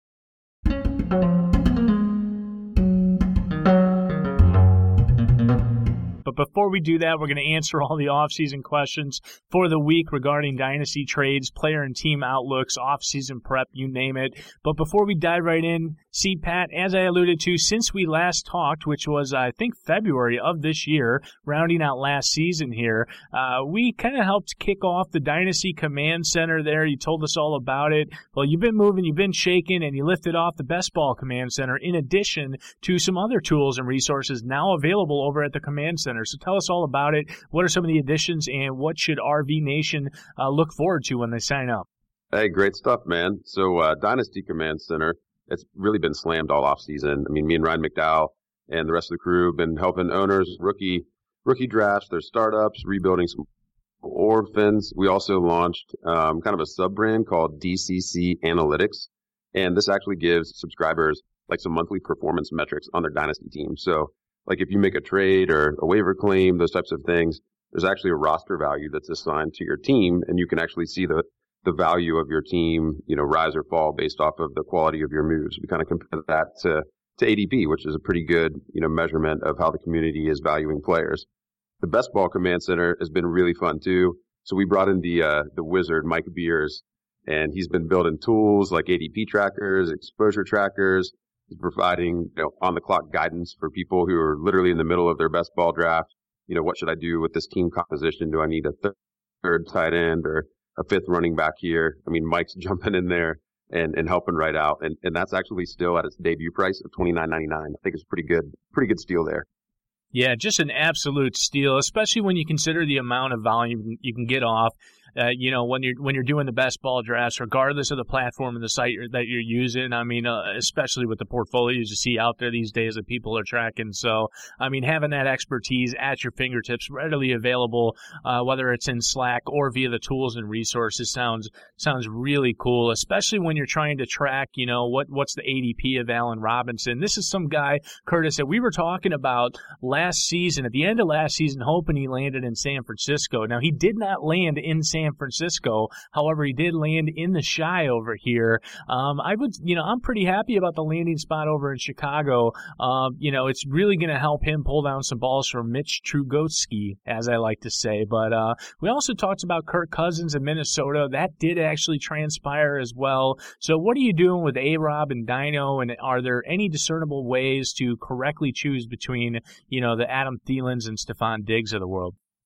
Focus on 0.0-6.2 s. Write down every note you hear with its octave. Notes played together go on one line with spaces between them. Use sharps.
D#4
C#4
C#4
F3
F#3
F3
C#4
B3
A#3
G#3
F#3
F#3
F3
D#3
F#3
D#3
C#3
F2
F#2
A#2
B2
A#2
B2
A#2
B2
A#2
F2